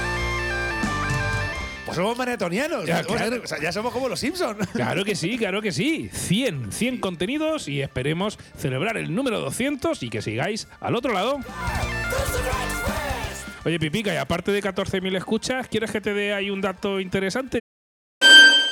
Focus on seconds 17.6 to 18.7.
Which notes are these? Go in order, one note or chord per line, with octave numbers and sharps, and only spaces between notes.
G6